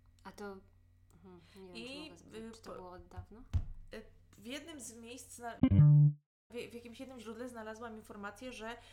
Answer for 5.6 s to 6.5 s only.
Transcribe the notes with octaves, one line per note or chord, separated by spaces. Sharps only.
C4
G2
D3